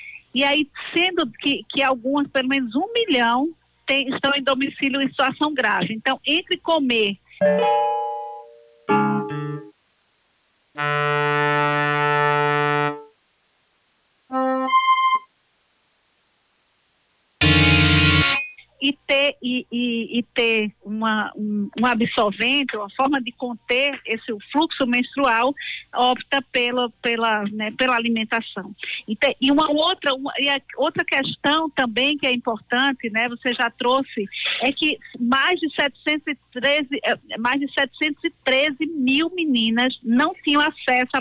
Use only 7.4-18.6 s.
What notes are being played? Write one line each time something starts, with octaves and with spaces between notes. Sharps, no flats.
F#3 A4 D5
A#4 B4 G#5
C#3 G#3 C#4 D#4 G#4
D3
D3 D4 A4
C4
C6
F2 D3 D#3 C#4 F4